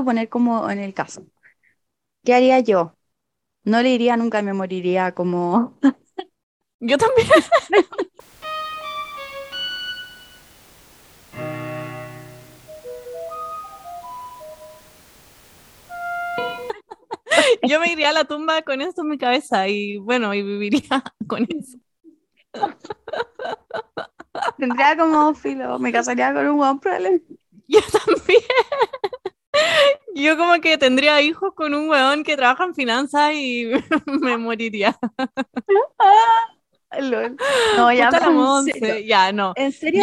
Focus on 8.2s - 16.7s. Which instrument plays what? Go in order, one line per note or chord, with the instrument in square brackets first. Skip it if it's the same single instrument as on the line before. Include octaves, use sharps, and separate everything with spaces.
[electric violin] D#5
D6
C#5
F#6
[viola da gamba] B2 D#3
[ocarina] D#5
B4
E5
D#6
G5
F5
B5
D#5
[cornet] F5
[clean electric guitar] B4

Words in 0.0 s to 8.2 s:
poner como en el caso. ¿Qué haría yo? No le iría nunca, me moriría como... Yo también.